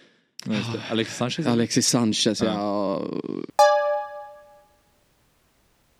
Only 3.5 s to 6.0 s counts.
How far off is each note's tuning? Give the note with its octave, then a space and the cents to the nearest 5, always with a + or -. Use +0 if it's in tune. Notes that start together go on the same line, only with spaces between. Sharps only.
D5 +0 G#5 +0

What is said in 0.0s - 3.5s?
Ja. Alexis Sanchez. Alexis Sanchez. Ja, och,